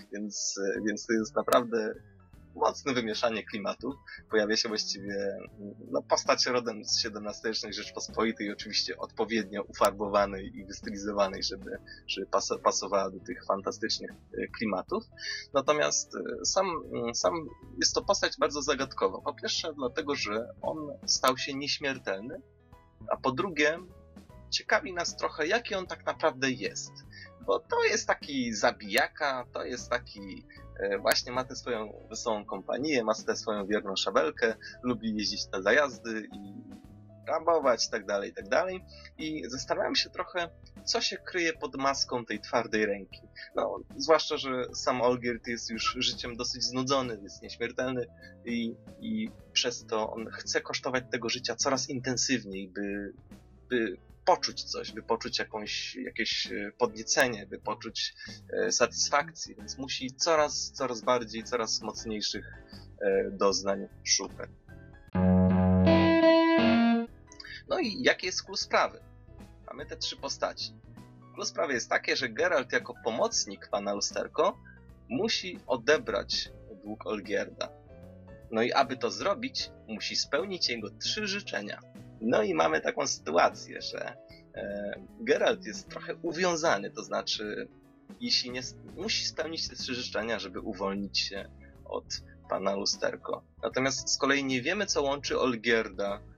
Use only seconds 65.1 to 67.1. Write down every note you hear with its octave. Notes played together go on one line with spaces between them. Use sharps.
F#2
F#2
E4
E4
A#3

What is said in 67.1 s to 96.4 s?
No i jaki jest klucz sprawy? Mamy te trzy postaci. Klucz sprawy jest takie, że Geralt jako pomocnik pana Lusterko musi odebrać dług Olgierda. No i aby to zrobić, musi spełnić jego trzy życzenia. No i mamy taką sytuację, że Geralt jest trochę uwiązany, to znaczy jeśli nie, musi spełnić te trzy życzenia, żeby uwolnić się od pana Lusterko. Natomiast z kolei nie wiemy, co łączy Olgierda